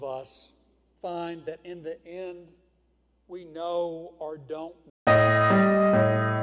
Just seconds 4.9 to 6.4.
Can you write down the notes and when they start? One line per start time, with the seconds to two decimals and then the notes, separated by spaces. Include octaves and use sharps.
5.07 A2 D#5
5.50 G3
5.93 A2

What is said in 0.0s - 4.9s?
us find that in the end, we know or don't